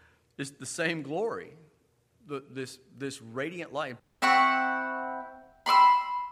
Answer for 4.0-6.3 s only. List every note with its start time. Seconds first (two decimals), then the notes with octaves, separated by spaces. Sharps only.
4.22 C4 E4 F#5 C#6
5.66 B5 C6 D6 E6